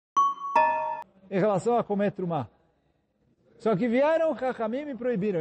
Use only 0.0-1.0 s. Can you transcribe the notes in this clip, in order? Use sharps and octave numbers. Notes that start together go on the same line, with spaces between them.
C#6
D#5 A5 A#5